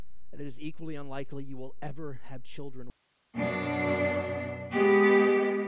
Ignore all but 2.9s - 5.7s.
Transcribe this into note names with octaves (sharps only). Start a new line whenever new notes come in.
F#2 B2 D4
G#3 B3 G4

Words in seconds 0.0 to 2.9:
And it is equally unlikely you will ever have children